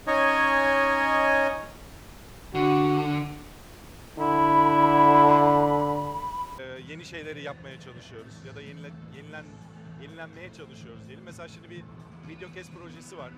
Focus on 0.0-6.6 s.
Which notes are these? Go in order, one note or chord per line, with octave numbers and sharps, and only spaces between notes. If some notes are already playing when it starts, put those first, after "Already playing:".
C#4 D#4 C#5 D#5 G#5
D3 F#4
D3 E4 B5